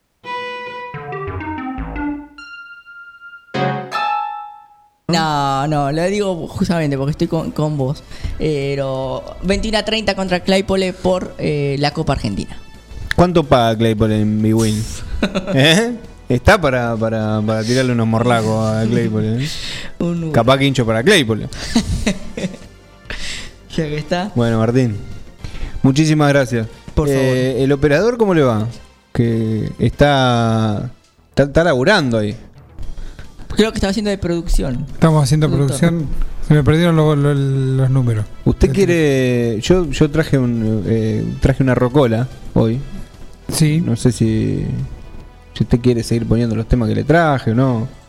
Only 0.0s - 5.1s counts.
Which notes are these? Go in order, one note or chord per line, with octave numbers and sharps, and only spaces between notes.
B4
D3
G4
F#2
D#4
C4
A1
D4
F6
C#3 F#3 G#3 F#4 G#4 C5
E5 G#5 A5 E6